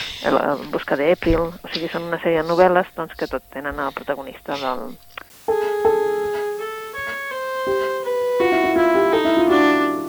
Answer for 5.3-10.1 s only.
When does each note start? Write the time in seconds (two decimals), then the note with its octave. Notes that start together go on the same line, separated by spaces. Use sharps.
5.48 G#4 A4
5.85 A4
6.58 A4
6.95 C#5
7.31 C5
7.67 G4
8.04 B4
8.40 F4 F#4
8.52 E4
8.64 E4
8.76 E4 F4
8.95 G4
9.13 D#4 A4
9.25 E4
9.37 F4
9.49 D4 F#4